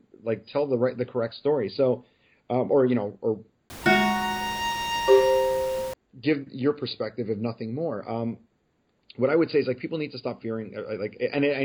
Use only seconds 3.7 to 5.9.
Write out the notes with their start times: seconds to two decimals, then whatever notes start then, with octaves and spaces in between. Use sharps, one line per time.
3.86 G#3 F#4 A#5
5.08 G4 C5